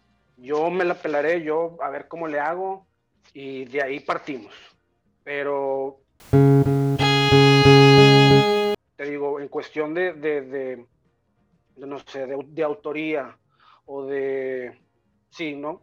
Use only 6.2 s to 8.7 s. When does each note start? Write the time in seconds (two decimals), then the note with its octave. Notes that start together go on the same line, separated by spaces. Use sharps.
6.33 C#3
6.66 C#3
6.99 C#3 G#4
7.32 C#3
7.65 C#3
7.98 G#3
8.31 G#3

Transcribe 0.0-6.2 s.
Yo me la pelaré, yo a ver cómo le hago y de ahí partimos. Pero